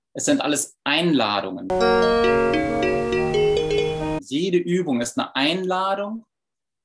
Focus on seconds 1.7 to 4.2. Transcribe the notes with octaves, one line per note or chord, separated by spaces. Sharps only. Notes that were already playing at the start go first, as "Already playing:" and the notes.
Already playing: F#3
A#3 F#5
D#5
C#3 F#4
D#4
A#3
F#4
D#3 F#4
G#4
D#3 A#4
G#4
A#4
D#4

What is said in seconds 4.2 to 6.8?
Jede Übung ist eine Einladung